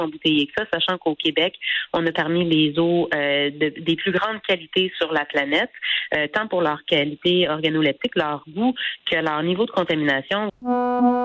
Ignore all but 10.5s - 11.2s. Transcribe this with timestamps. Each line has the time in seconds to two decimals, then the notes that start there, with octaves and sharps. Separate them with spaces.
10.64 B3
11.01 B3